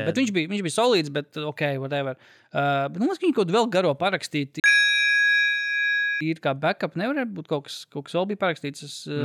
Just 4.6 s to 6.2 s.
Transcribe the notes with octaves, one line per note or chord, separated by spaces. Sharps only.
G#6 D7 D#7